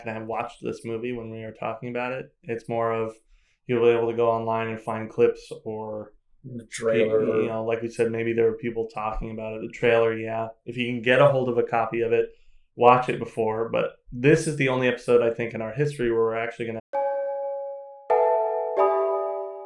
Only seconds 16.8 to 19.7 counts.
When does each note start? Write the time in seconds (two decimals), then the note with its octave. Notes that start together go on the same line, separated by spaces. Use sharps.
16.93 C#5 G#5
18.10 A4 B4 E5 F#5 G#5 A5
18.77 G4 D5 E5 G#5 B5 D#6